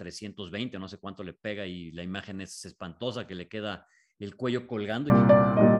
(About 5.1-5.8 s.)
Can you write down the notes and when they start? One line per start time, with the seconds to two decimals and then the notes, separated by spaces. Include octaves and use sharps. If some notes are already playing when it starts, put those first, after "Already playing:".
Already playing: C2 A#2 G3 D5
5.29 D5
5.57 A#2 G3 D#5